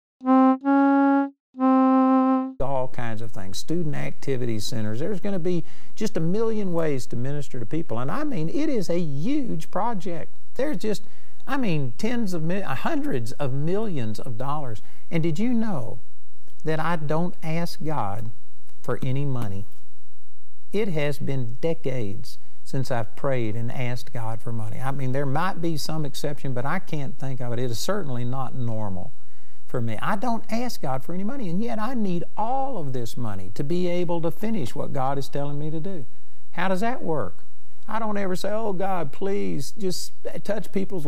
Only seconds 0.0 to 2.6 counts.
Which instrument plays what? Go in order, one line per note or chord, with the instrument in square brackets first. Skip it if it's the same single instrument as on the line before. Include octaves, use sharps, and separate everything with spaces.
[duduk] C4
C#4
C4